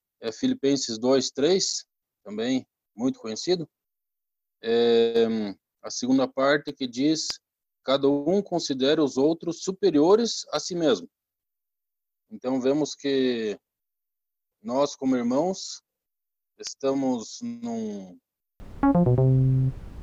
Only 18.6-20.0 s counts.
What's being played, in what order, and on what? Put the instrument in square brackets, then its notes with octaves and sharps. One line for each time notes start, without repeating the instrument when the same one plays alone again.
[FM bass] C#4
F3
B2
C3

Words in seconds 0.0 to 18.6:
é Filipenses 2, 3, também muito conhecido. É, a segunda parte que diz: cada um considere os outros superiores a si mesmo. Então vemos que nós, como irmãos, estamos num,